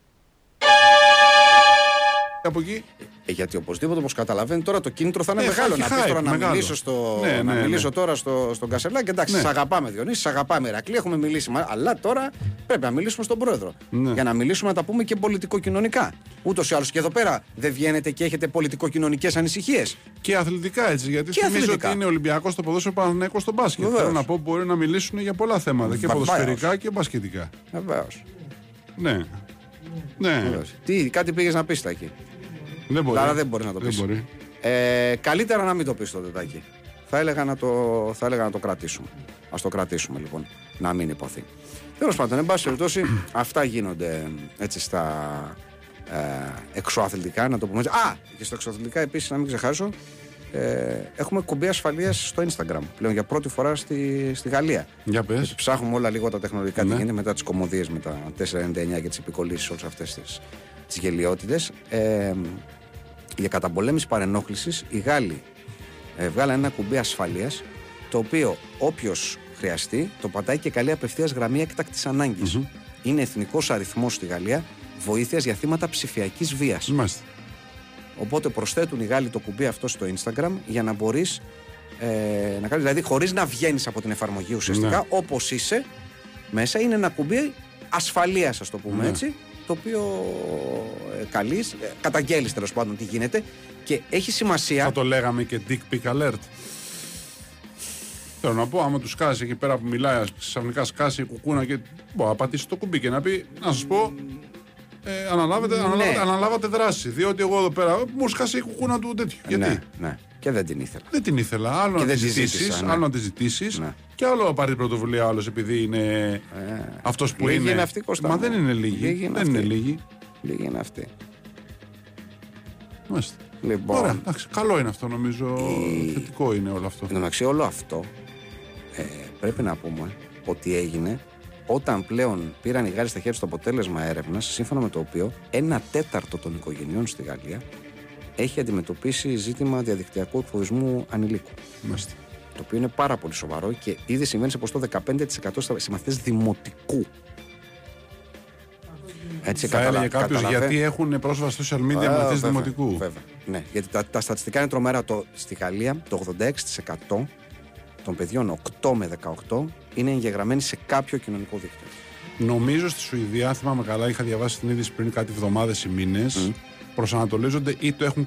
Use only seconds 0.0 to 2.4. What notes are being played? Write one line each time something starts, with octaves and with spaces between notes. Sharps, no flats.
D5 G#5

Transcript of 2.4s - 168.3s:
από εκεί. Ε, γιατί οπωσδήποτε, όπως καταλαβαίνει, τώρα το κίνητρο θα είναι Ε, μεγάλο. θα Να έχει πεις hype, τώρα να μεγάλο. μιλήσω, στο, Ναι, να ναι, μιλήσω ναι. τώρα στο, στον Κασελάκη. Εντάξει, Ναι. σε αγαπάμε Διονύση, σε αγαπάμε Ηρακλή, έχουμε μιλήσει. μα- Αλλά τώρα πρέπει να μιλήσουμε στον πρόεδρο. Ναι. Για να μιλήσουμε να τα πούμε και πολιτικοκοινωνικά. Ούτως ή άλλως και εδώ πέρα δεν βγαίνετε και έχετε πολιτικοκοινωνικές ανησυχίες. Και αθλητικά έτσι. Γιατί Και θυμίζω αθλητικά. ότι είναι Ολυμπιακός στο ποδόσφαιρο Παναθηναϊκός στο μπάσκετ. Βεβαίως. Θέλω να πω μπορεί να μιλήσουν για πολλά θέματα. Και Βεβαίως. ποδοσφαιρικά και μπασκετικά. Βεβαίως. Ναι. Ναι. Τι, κάτι πήγες να πεις εκεί. Δεν μπορεί. Άρα δεν μπορεί να το Δεν πεις. μπορεί. Ε, καλύτερα να μην το πεις το τετάκι. Θα έλεγα να το, θα έλεγα να το κρατήσουμε. Α το κρατήσουμε λοιπόν. Να μην υποθεί. Τέλος πάντων, εν πάση περιπτώσει, αυτά γίνονται έτσι στα ε, εξωαθλητικά, να το πούμε έτσι. Α, και στα εξωαθλητικά επίσης, να μην ξεχάσω, ε, έχουμε κουμπί ασφαλείας στο Instagram πλέον για πρώτη φορά στη, στη Γαλλία. Για πες. Ψάχνουμε όλα λίγο τα τεχνολογικά τι Ναι. γίνεται μετά τις κομμωδίες με τα 499 και τις επικολλήσει όλες αυτές τις τις γελιότητες. Ε, για καταπολέμηση παρενόχλησης, οι Γάλλοι ε, βγάλανε ένα κουμπί ασφαλείας το οποίο όποιος χρειαστεί το πατάει και καλεί απευθείας γραμμή έκτακτης ανάγκης. Είναι εθνικός αριθμός στη Γαλλία βοήθειας για θύματα ψηφιακής βίας. Είμαστε. Οπότε προσθέτουν οι Γάλλοι το κουμπί αυτό στο Instagram για να μπορείς ε, να κάνεις. Δηλαδή, χωρίς να βγαίνεις από την εφαρμογή ουσιαστικά, Ναι. όπως είσαι μέσα, είναι ένα κουμπί ασφαλείας, ας το πούμε Ναι. έτσι. Το οποίο ε, καλείς, ε, καταγγέλεις τέλος πάντων τι γίνεται και έχει σημασία. Θα το λέγαμε και dick pic alert. Θέλω να πω, άμα τους σκάσει εκεί πέρα που μιλάει, ας- ξαφνικά σκάσει η κουκούνα και μπορεί να πατήσει το κουμπί και να πει, να σας πω, ε, αναλάβετε, Ναι. αναλάβατε, αναλάβατε δράση. Διότι εγώ εδώ πέρα μου σκάσε η κουκούνα του τέτοιου. Γιατί; Ναι, ναι. Και δεν την ήθελα. δεν την ήθελα. Άλλο Και να δεν τη τη ζητήσεις, ζήτησα, ναι. άλλο να τη ζητήσεις. Ναι. Και άλλο να πάρει την πρωτοβουλία άλλος επειδή είναι αυτός που Λίγη είναι. είναι αυτή, Κώστα Μα μου. δεν είναι λίγη. Λίγη είναι δεν αυτή. είναι λίγη. Λίγη είναι αυτή. Μάλιστα. Λοιπόν, Ωραία, εντάξει, καλό είναι αυτό νομίζω. Η- Θετικό είναι όλο αυτό. Εν τω μεταξύ, όλο αυτό ε, πρέπει να πούμε ότι έγινε όταν πλέον πήραν οι Γάλλοι στα χέρια τους το αποτέλεσμα έρευνας, σύμφωνα με το οποίο ένα τέταρτο των οικογενειών στη Γαλλία έχει αντιμετωπίσει ζήτημα διαδικτυακού εκφοβισμού ανηλίκου. Μάλιστα. Το οποίο είναι πάρα πολύ σοβαρό και ήδη συμβαίνει σε ποσοστό 15% στα- σε μαθητέ δημοτικού. Έτσι, Θα καταλα- έλεγε κάποιος καταλαβα- γιατί έχουν πρόσβαση στο social media Α, μαθητέ βέβαια, δημοτικού. Βέβαια. Ναι, γιατί τα, τα στατιστικά είναι τρομερά. Το, στη Γαλλία το 86% των παιδιών 8 με 18 είναι εγγεγραμμένοι σε κάποιο κοινωνικό δίκτυο. Νομίζω στη Σουηδία, αν θυμάμαι καλά, είχα διαβάσει την είδηση πριν κάτι εβδομάδες ή μήνες. Προσανατολίζονται ή το έχουν